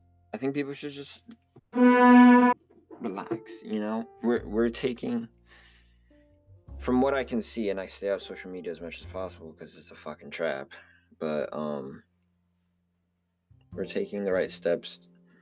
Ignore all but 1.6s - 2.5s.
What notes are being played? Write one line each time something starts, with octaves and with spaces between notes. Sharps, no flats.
B3